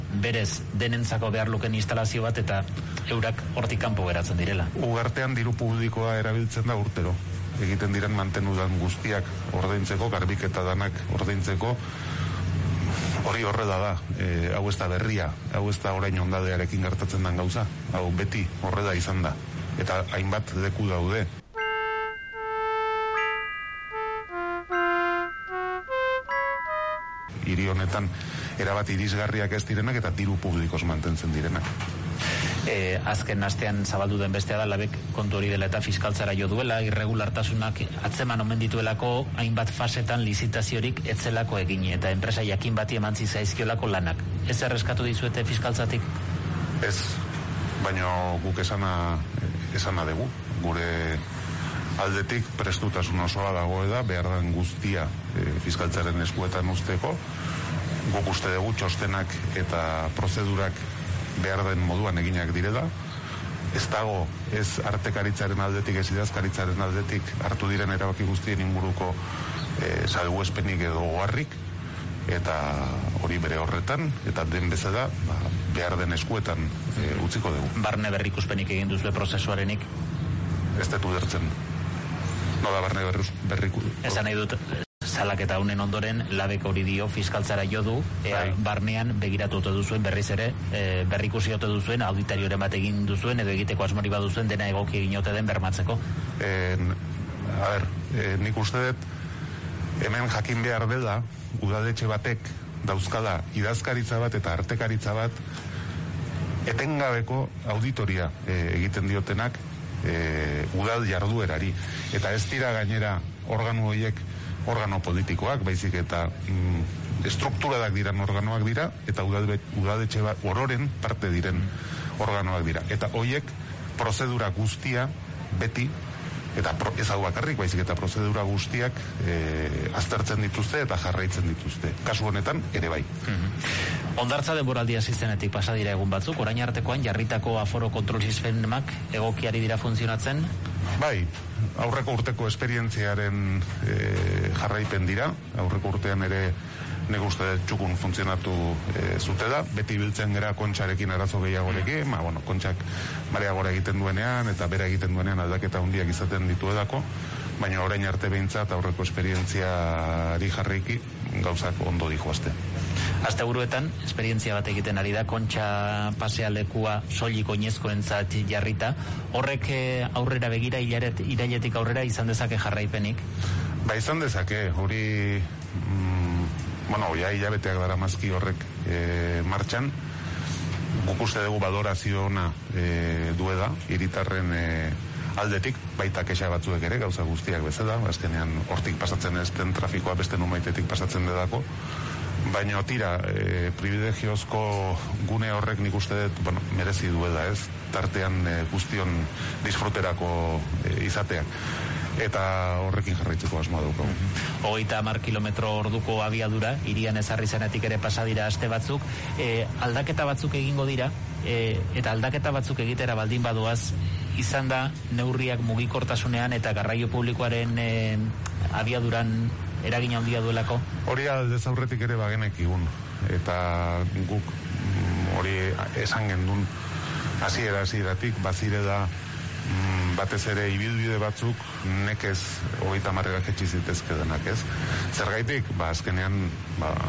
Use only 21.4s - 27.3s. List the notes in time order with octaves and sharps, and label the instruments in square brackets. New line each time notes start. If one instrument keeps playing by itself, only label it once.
[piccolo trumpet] A4 [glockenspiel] G6 C7 F7
[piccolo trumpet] A4
[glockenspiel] D#6 G#6 B6 D7 F7
[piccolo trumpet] A4
F4
[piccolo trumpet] F4 [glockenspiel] E6 G6 C7 F7
[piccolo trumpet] F#4
C5
[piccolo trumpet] C#5 [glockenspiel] B5 E6 G#6 B6
[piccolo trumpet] D#5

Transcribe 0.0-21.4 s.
berez denentzako behar luken instalazio bat eta eurak hortik kanpo geratzen direla. Ugartean diru publikoa erabiltzen da urtero. Egiten diren mantenudan guztiak ordaintzeko, garbiketa danak ordaintzeko, hori horre da e, hau ez da berria, hau ez da orain ondadearekin gertatzen den gauza, hau beti horre da izan da. Eta hainbat deku daude,